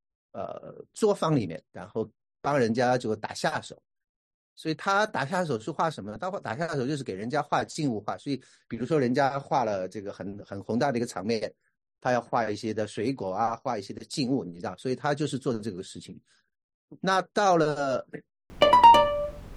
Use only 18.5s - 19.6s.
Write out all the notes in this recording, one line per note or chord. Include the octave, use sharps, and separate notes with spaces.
D5
B5
A#5
D5